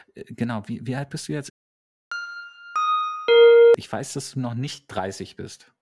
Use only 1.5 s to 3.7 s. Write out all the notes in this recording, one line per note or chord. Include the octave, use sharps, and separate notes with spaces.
F6
D#6
A#4